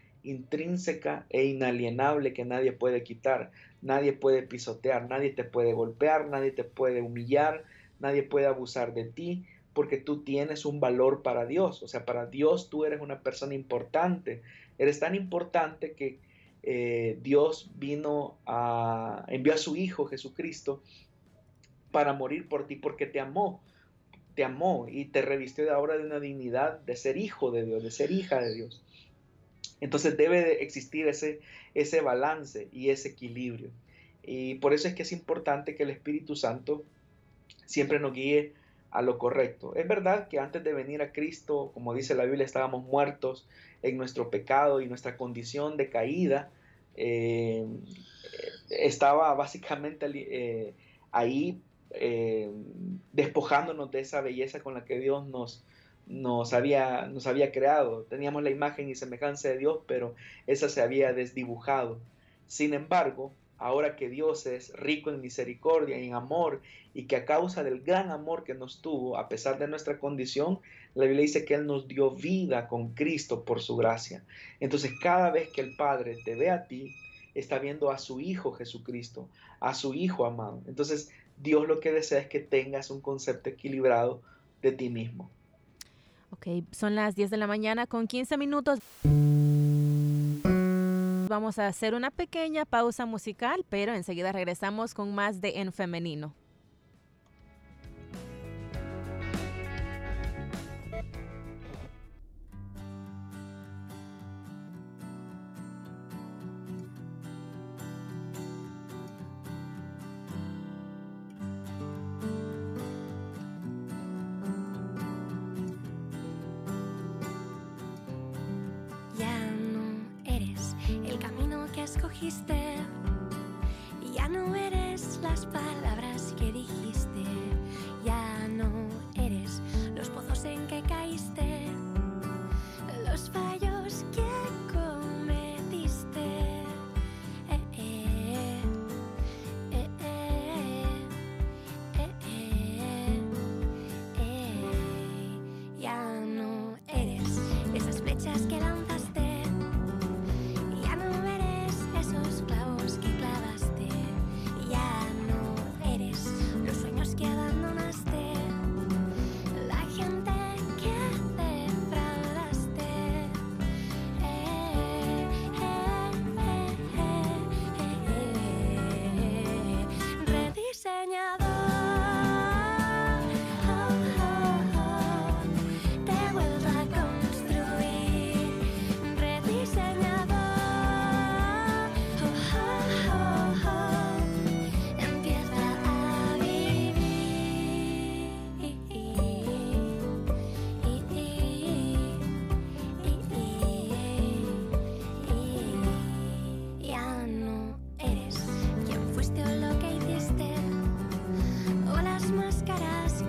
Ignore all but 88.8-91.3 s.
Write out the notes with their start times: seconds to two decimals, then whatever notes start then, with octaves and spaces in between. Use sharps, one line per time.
89.05 D3
90.45 F#3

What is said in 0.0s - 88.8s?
intrínseca e inalienable que nadie puede quitar, nadie puede pisotear, nadie te puede golpear, nadie te puede humillar, nadie puede abusar de ti, porque tú tienes un valor para Dios. O sea, para Dios tú eres una persona importante. Eres tan importante que eh, Dios vino a, envió a su Hijo Jesucristo para morir por ti porque te amó, te amó y te revistió de ahora de una dignidad de ser hijo de Dios, de ser hija de Dios. Entonces debe de existir ese, ese balance y ese equilibrio. Y por eso es que es importante que el Espíritu Santo siempre nos guíe a lo correcto. Es verdad que antes de venir a Cristo, como dice la Biblia, estábamos muertos en nuestro pecado y nuestra condición de caída eh, estaba básicamente eh, ahí eh, despojándonos de esa belleza con la que Dios nos, nos, había, nos había creado. Teníamos la imagen y semejanza de Dios, pero esa se había desdibujado. Sin embargo, ahora que Dios es rico en misericordia y en amor y que a causa del gran amor que nos tuvo, a pesar de nuestra condición, la Biblia dice que Él nos dio vida con Cristo por su gracia. Entonces cada vez que el Padre te ve a ti, está viendo a su Hijo Jesucristo, a su Hijo amado. Entonces Dios lo que desea es que tengas un concepto equilibrado de ti mismo. Ok, son las 10 de la mañana con 15 minutos.